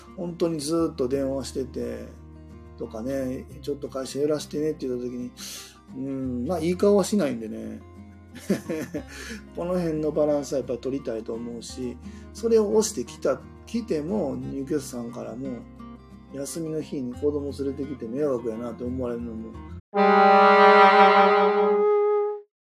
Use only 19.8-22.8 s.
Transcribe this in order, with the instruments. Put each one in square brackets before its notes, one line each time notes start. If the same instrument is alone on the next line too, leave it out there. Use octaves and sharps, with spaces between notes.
[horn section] G3 G#3 [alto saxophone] G#4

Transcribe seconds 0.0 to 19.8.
本当にずっと電話してて、とかね、ちょっと会社減らしてねって言った時に、うん、まあいい顔はしないんでね。この辺のバランスはやっぱり取りたいと思うし、それを押してきた、来ても入居者さんからも、休みの日に子供連れてきて迷惑やなって思われるのも、